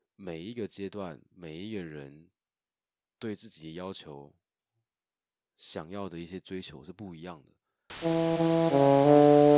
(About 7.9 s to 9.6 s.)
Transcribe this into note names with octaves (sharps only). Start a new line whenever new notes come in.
E3
E3
C#3
D3